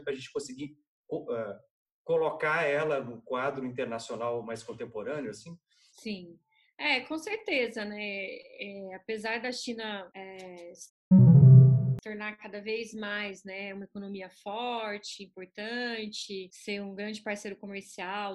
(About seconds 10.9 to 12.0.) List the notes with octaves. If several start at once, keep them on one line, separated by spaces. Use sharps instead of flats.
F#3
B2
E3
C#3
C3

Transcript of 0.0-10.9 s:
para a gente conseguir uh, colocar ela no quadro internacional mais contemporâneo, assim. Sim. É, com certeza, né? É, apesar da China é, se